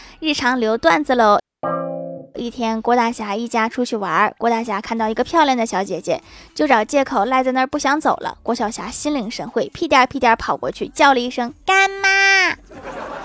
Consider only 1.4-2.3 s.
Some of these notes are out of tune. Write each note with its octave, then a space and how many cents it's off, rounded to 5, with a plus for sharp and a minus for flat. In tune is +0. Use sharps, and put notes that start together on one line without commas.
E3 +35 C4 +40 D5 +25